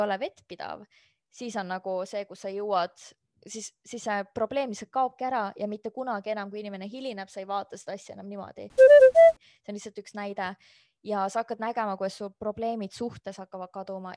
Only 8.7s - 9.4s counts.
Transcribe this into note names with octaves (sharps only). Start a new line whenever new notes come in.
C5
D5
C5
E5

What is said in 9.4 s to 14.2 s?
see on lihtsalt üks näide ja sa hakkad nägema, kuidas su probleemid suhtes hakkavad kaduma,